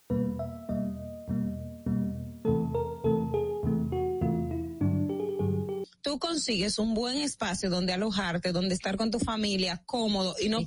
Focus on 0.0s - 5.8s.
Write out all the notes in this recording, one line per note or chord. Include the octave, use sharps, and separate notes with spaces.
E2 B2 G3 A#3 B4
E5
E2 B2 G3 A#3 D#5
E2 B2 G3 A#3
E2 B2 G3 A#3
E2 C3 E3 A3 A4
A#4
E2 C3 E3 A3 A4
G#4
E2 C3 E3 A3
F#4
E2 C3 E3 A3 F4
E4
G2 D3 F#3 D4
G4
G#4
G4
G2 D3 F#3 G#4
G4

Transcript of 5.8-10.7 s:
tú consigues un buen espacio donde alojarte, donde estar con tu familia cómodo y no